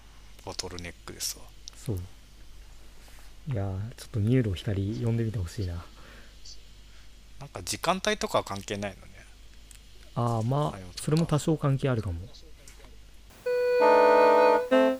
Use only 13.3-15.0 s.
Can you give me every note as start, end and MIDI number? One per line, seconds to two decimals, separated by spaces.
13.46 14.64 71
13.81 14.56 57
13.81 14.56 62
13.81 14.56 63
14.72 14.88 57
14.72 14.92 60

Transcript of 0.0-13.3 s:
ボトルネックですわ。そう。いやーちょっとミューロ光読んでみてほしいな。なんか時間帯とかは関係ないのね。ああまあはいそれも多少関係あるかも